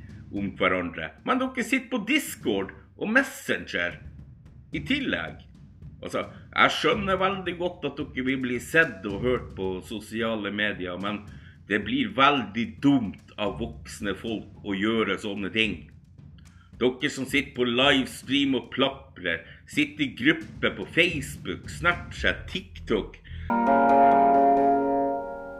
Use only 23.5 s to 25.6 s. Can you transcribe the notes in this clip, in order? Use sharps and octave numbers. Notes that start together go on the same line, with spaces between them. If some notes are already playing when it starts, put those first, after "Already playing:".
Already playing: G3 A#3 A#4
C#3
C#3
G3
C#3
C#3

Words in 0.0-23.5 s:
om hverandre. Men dere sitter på Discord og Messenger i tillegg. Altså, jeg skjønner veldig godt at dere vil bli sett og hørt på sosiale medier, men det blir veldig dumt av voksne folk å gjøre sånne ting. Dere som sitter på livestream og plaprer, sitter i gruppe på Facebook, Snapchat, TikTok,